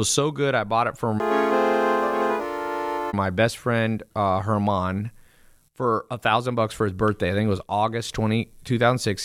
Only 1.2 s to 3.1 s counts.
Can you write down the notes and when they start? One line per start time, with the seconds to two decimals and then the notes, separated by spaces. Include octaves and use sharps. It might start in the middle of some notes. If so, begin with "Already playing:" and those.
Already playing: A3 F4 G#4
1.30 C#4 C#5
1.51 C4 C5
2.02 D5
2.12 C#5
2.20 C5
2.29 B4
2.38 D4 F4 A4 A#4